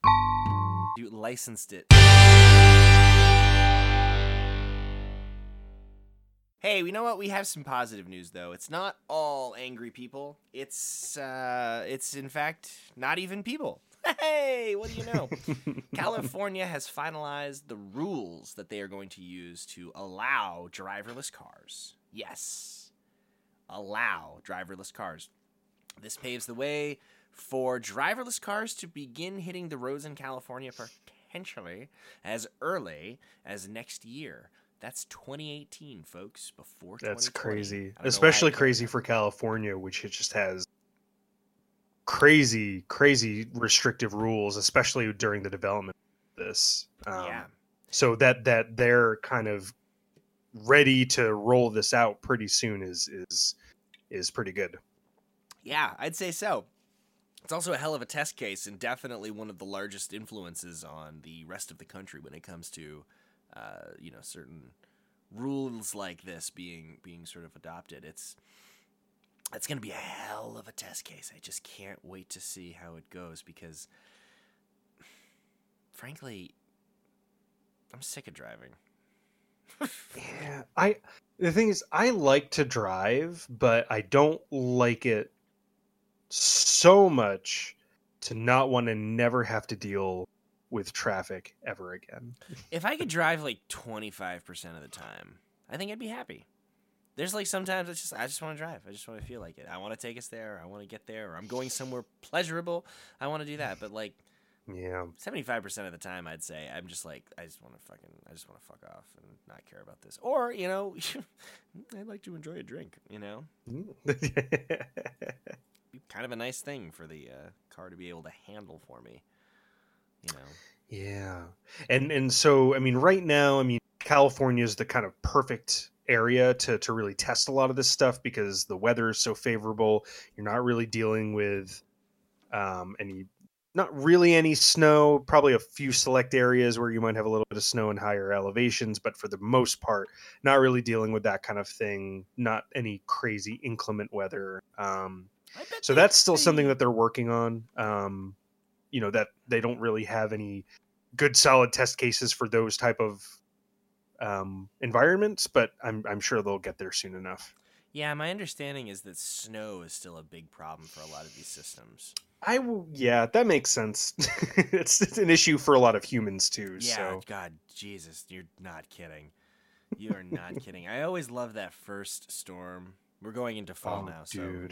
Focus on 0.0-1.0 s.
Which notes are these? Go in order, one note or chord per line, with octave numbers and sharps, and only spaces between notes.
G1 A5 C6 C#6
G2 F3